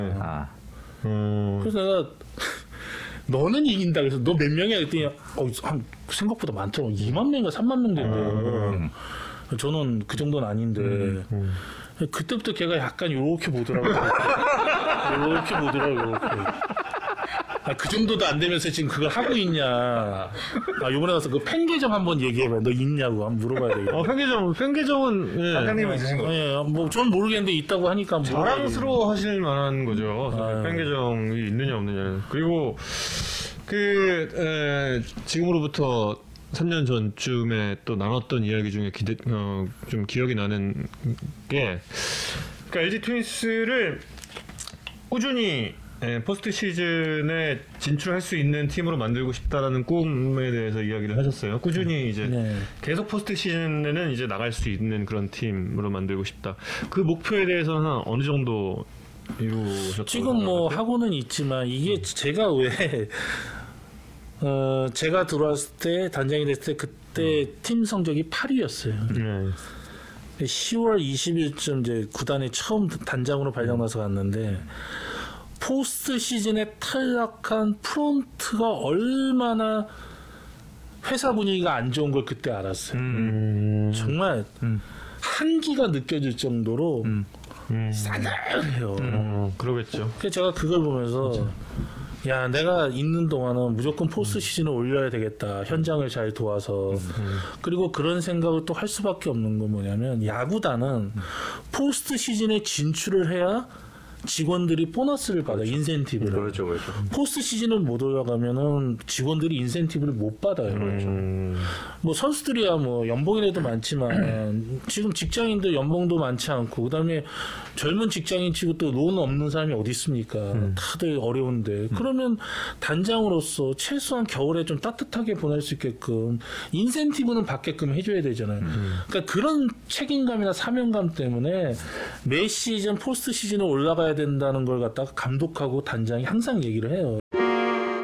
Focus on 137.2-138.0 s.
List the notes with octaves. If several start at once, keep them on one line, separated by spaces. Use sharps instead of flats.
A#3 F4 F#4 G#4 D5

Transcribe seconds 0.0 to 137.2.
네. 아, 음. 그래서 내가 너는 이긴다. 그래서 너 몇 명이야? 그랬더니 어, 한 생각보다 많더라고. 2만 명인가 3만 명 된대 저는 그 정도는 아닌데. 그때부터 걔가 약간 요렇게 보더라고요. 요렇게 보더라고요 요렇게 아, 그 정도도 안 되면서 지금 그걸 하고 있냐 아 요번에 가서 그 팬 계정 한번 얘기해봐 너 있냐고 한번 물어봐야 되겠다 어, 팬 계정, 팬 계정은 예. 사장님은 있으신 거. 예, 뭐 전 모르겠는데 있다고 하니까 물어봐야 자랑스러워 하실 만한 거죠. 아유. 팬 계정이 있느냐 없느냐는. 그리고 그 에, 지금으로부터 3년 전쯤에 또 나눴던 이야기 중에 기대, 어, 좀 기억이 나는 게 그러니까 LG 트윈스를 꾸준히 예, 포스트 시즌에 진출할 수 있는 팀으로 만들고 싶다라는 꿈에 대해서 이야기를 하셨어요. 꾸준히 이제 네. 계속 포스트 시즌에는 이제 나갈 수 있는 그런 팀으로 만들고 싶다. 그 목표에 대해서는 어느 정도 이루셨다고 지금 뭐 생각하세요? 하고는 있지만 이게 제가 왜 어, 제가 들어왔을 때 단장이 됐을 때 그때 팀 성적이 8위였어요. 네. 10월 20일쯤 이제 구단에 처음 단장으로 발령나서 갔는데 포스트 시즌에 탈락한 프론트가 얼마나 회사 분위기가 안 좋은 걸 그때 알았어요. 음, 정말 한기가 느껴질 정도로 음, 싸늘해요. 음, 그러겠죠. 그래서 제가 그걸 보면서 야 내가 있는 동안은 무조건 포스트 시즌을 올려야 되겠다. 현장을 잘 도와서. 그리고 그런 생각을 또 할 수밖에 없는 건 뭐냐면 야구단은 포스트 시즌에 진출을 해야 직원들이 보너스를 받아 인센티브를 그렇죠, 그렇죠. 포스트 시즌을 못 올라가면은 직원들이 인센티브를 못 받아요. 음, 뭐 선수들이야 뭐 연봉이라도 많지만 지금 직장인들 연봉도 많지 않고 그다음에 젊은 직장인 치고 또 론 없는 사람이 어디 있습니까? 다들 어려운데 그러면 단장으로서 최소한 겨울에 좀 따뜻하게 보낼 수 있게끔 인센티브는 받게끔 해줘야 되잖아요. 그러니까 그런 책임감이나 사명감 때문에 매 시즌 포스트 시즌에 올라가야 된다는 걸 갖다가 감독하고 단장이 항상 얘기를 해요.